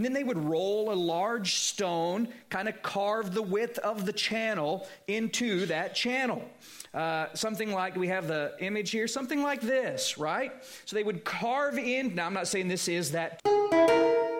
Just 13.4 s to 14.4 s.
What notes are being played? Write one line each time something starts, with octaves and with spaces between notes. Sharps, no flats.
G#4
E4
A#4